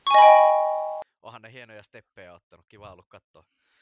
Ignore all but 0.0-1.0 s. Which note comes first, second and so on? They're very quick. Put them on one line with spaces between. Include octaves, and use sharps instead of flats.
C#6 G#5 D#5 B5 G5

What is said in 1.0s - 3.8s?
onhan ne hienoja steppejä ottanut, kiva ollut katsoa,